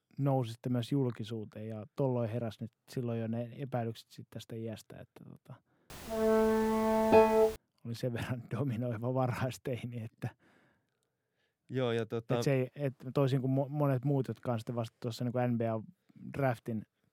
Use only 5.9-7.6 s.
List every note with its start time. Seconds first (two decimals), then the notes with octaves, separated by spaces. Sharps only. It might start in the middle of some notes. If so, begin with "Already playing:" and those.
6.09 A3
7.12 A4 E5 G#5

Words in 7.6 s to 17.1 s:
oli sen verran dominoiva varhaisteini, että Joo, ja tota... et se ei, et toisin kuin monet muut, jotka on sitten vasta tuossa niin NBA-draftin